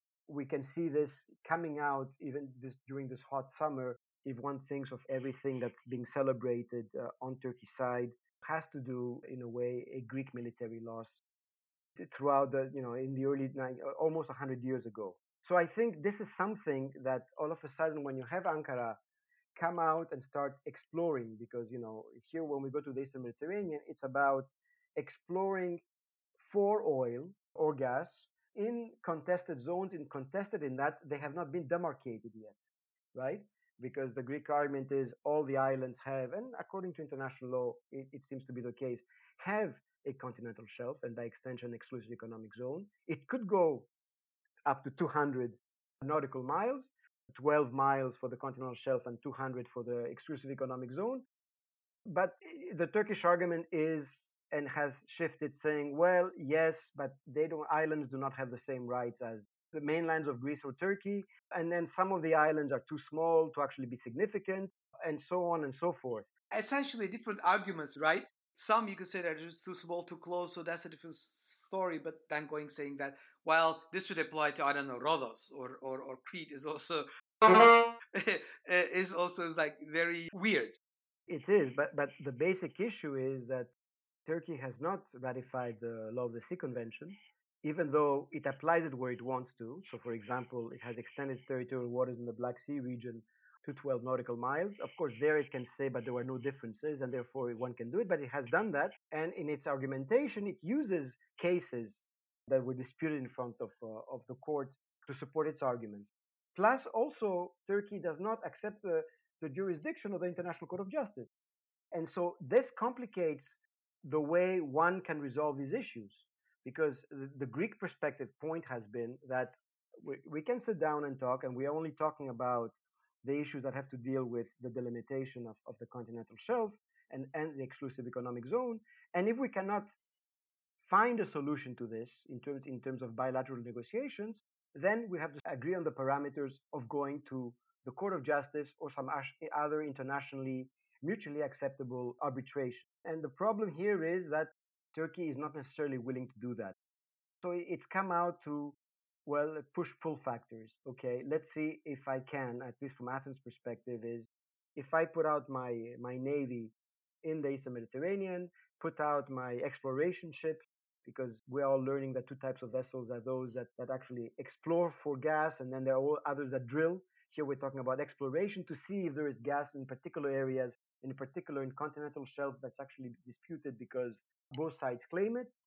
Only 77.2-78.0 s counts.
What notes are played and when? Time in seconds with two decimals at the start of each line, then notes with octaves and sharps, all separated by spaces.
77.41 A3
77.47 F#3
77.53 A3
77.59 A#3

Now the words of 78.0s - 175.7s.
eh, is also like very weird. It is, but but the basic issue is that Turkey has not ratified the Law of the Sea Convention, even though it applies it where it wants to. So, for example, it has extended its territorial waters in the Black Sea region to 12 nautical miles. Of course, there it can say, but there were no differences, and therefore one can do it. But it has done that, and in its argumentation, it uses cases that were disputed in front of, uh, of the court to support its arguments. Plus, also, Turkey does not accept the, the jurisdiction of the International Court of Justice. And so this complicates the way one can resolve these issues because the, the Greek perspective point has been that we, we can sit down and talk, and we are only talking about the issues that have to deal with the delimitation of, of the continental shelf and, and the exclusive economic zone. And if we cannot find a solution to this in terms, in terms of bilateral negotiations, then we have to agree on the parameters of going to the Court of Justice or some other internationally mutually acceptable arbitration. And the problem here is that Turkey is not necessarily willing to do that. So it's come out to, well, push pull factors. Okay, let's see if I can, at least from Athens' perspective, is if I put out my, my navy in the Eastern Mediterranean, put out my exploration ships, because we're all learning that two types of vessels are those that, that actually explore for gas, and then there are others that drill. Here we're talking about exploration to see if there is gas in particular areas, in particular in continental shelf that's actually disputed because both sides claim it.